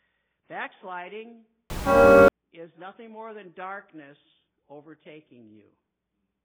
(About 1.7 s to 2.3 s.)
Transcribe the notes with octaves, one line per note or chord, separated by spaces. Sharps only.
G2 G3 A#3 C#4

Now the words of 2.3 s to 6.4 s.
is nothing more than darkness overtaking you.